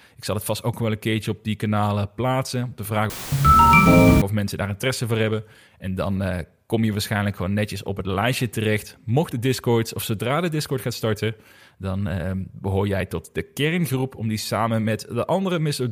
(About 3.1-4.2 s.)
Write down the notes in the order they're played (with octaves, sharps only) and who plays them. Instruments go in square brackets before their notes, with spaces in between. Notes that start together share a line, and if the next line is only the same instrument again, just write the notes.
[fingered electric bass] C#3
[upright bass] D#2 B2 [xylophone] E6
[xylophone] A#5
[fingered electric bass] E3 F3 G3 [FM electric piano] D6 [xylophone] D7
[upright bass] A1 [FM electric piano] A3 C4 D#4
[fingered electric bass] A1 [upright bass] D2 A2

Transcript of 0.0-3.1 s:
Ik zal het vast ook wel een keertje op die kanalen plaatsen, om te vragen